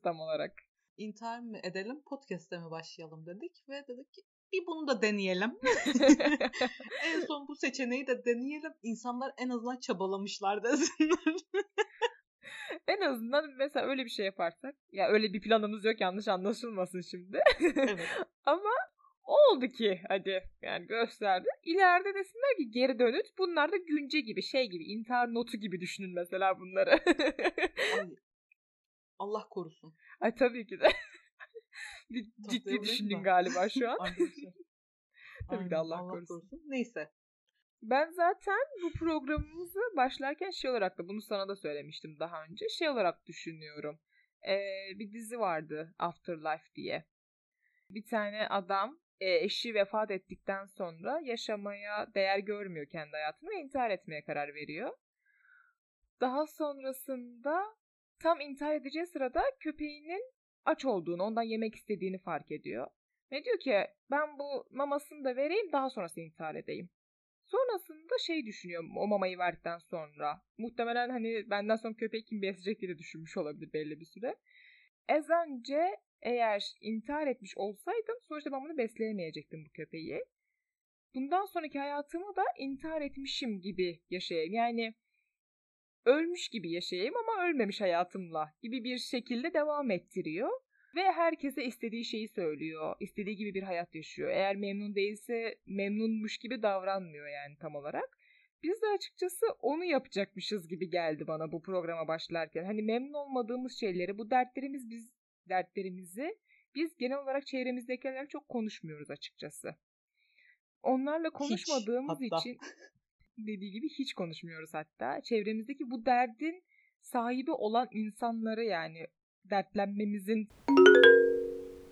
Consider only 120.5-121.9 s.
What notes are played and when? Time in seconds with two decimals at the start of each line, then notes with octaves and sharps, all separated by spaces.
120.68 C#4
120.77 F#4
120.86 G#4
120.95 B4
121.04 A#4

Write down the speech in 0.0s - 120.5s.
tam olarak. İntihar mı edelim podcast'te mi başlayalım dedik ve dedik ki bir bunu da deneyelim. en son bu seçeneği de deneyelim. İnsanlar en azından çabalamışlar desinler. En azından mesela öyle bir şey yaparsak. Ya öyle bir planımız yok yanlış anlaşılmasın şimdi. evet. Ama oldu ki hadi yani gösterdi. İleride desinler ki geri dönüt. Bunlar da günce gibi şey gibi intihar notu gibi düşünün mesela bunları. Ay, Allah korusun. Ay tabii ki de. ciddi düşündün galiba şu an. tabii ki de Allah, Allah korusun. korusun. Neyse. Ben zaten bu programımızı başlarken şey olarak da bunu sana da söylemiştim daha önce. Şey olarak düşünüyorum. Ee, bir dizi vardı Afterlife diye. Bir tane adam e, eşi vefat ettikten sonra yaşamaya değer görmüyor kendi hayatını ve intihar etmeye karar veriyor. Daha sonrasında tam intihar edeceği sırada köpeğinin aç olduğunu, ondan yemek istediğini fark ediyor. Ve diyor ki ben bu mamasını da vereyim daha sonrasında intihar edeyim. Sonrasında şey düşünüyor o mamayı verdikten sonra. Muhtemelen hani benden sonra köpeği kim besleyecek diye düşünmüş olabilir belli bir süre. Ez önce eğer intihar etmiş olsaydım sonuçta ben bunu besleyemeyecektim bu köpeği. Bundan sonraki hayatımı da intihar etmişim gibi yaşayayım. Yani ölmüş gibi yaşayayım ama ölmemiş hayatımla gibi bir şekilde devam ettiriyor. Ve herkese istediği şeyi söylüyor. İstediği gibi bir hayat yaşıyor. Eğer memnun değilse memnunmuş gibi davranmıyor yani tam olarak. Biz de açıkçası onu yapacakmışız gibi geldi bana bu programa başlarken. Hani memnun olmadığımız şeyleri, bu dertlerimiz biz dertlerimizi biz genel olarak çevremizdekilerle çok konuşmuyoruz açıkçası. Onlarla konuşmadığımız hiç, için dediği gibi hiç konuşmuyoruz hatta. Çevremizdeki bu derdin sahibi olan insanları yani dertlenmemizin